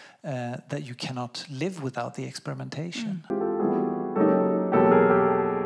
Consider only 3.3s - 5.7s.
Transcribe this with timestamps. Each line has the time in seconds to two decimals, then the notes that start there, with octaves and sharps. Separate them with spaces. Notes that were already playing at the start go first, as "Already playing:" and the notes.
Already playing: E3 G#3 C4 F4 G4 G#4
3.41 G4 A4
3.59 E3 G3 B3 F#4 G#4
4.16 C#3 F#3 A#3 D#4 G4 A4
4.72 E2 B2 F#3 A#3 G4 A4
4.91 G#4 A#4
5.10 G4 A4